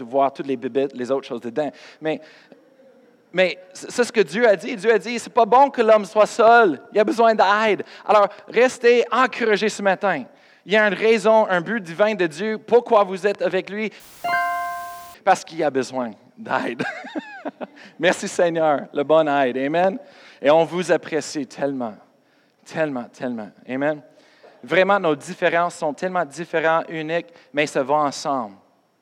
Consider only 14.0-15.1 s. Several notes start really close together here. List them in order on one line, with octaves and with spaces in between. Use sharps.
F5 C6 G6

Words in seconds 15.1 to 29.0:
Parce qu'il a besoin d'aide. Merci Seigneur, le bon aide. Amen. Et on vous apprécie tellement, tellement, tellement. Amen. Vraiment, nos différences sont tellement différentes, uniques, mais ça va ensemble.